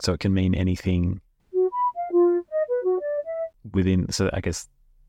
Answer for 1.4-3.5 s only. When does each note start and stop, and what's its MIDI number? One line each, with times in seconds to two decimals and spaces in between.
1.54 1.65 66
1.73 1.88 83
1.96 2.10 77
2.12 2.36 65
2.51 2.62 75
2.69 2.82 71
2.84 2.96 66
3.01 3.18 74
3.25 3.42 76